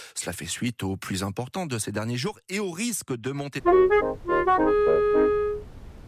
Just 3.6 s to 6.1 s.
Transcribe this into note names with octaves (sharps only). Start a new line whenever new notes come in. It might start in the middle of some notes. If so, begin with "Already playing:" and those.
F4
D#2 F#4
G#4
D#3 G#3 C4 D#4
D#2 F4
F#4
D#3 G#3 C4 D#4
G#4
D#2
D#3 G#3 C4 D#4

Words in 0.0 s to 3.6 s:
Cela fait suite aux plus importants de ces derniers jours et au risque de montée